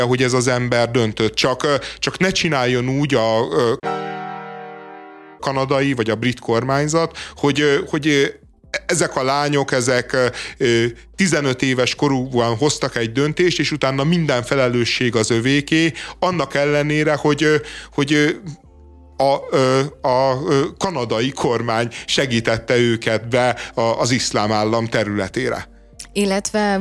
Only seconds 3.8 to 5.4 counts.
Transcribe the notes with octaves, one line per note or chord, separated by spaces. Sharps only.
D#3 G3 A#4 F#5 G5 E6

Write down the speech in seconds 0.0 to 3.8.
hogy ez az ember döntött. Csak, csak ne csináljon úgy a